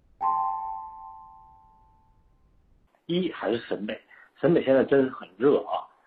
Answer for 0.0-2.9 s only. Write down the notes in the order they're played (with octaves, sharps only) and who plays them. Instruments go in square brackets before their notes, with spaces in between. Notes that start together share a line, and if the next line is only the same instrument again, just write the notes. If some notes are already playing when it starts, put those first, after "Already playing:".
[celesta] G5 A5 C6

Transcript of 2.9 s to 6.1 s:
一还是沈北，沈北现在真是很热啊。